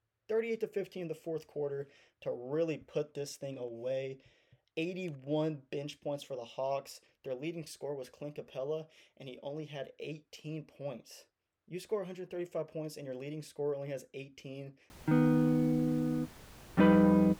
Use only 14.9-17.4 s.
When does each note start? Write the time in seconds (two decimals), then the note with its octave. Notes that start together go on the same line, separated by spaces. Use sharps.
15.08 D#3 B3
16.77 F2 G3 B3 D#4 B4 B5